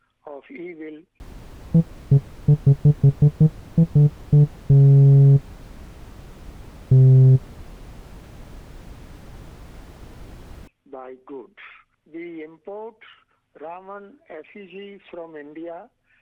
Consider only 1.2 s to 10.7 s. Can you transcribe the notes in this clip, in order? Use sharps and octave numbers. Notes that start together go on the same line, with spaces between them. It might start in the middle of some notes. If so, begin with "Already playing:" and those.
E3
C#3
D3
C#3
D3
C#3
D3
D#3
E3
D3
D3
C#3
C3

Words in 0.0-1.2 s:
of evil